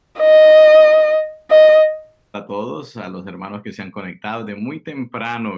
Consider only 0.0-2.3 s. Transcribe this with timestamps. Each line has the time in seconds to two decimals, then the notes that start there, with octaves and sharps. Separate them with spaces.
0.20 D#5
1.51 D#5